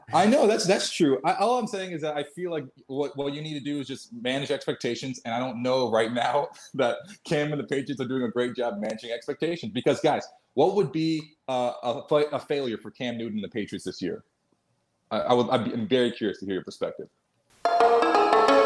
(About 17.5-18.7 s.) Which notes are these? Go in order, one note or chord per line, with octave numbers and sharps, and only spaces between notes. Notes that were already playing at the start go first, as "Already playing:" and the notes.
F5
A#3
E4
G#4
A3
C#4